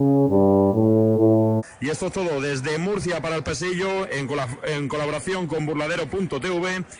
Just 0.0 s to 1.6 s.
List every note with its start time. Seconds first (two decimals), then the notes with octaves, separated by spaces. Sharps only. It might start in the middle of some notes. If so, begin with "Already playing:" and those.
Already playing: C#3
0.29 G2
0.74 A2
1.19 A2